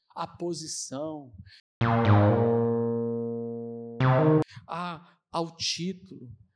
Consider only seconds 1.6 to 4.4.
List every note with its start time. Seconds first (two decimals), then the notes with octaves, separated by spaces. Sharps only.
1.81 A#2
2.05 G#2
2.29 A#2
4.00 C3
4.18 D#3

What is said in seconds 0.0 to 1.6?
à posição,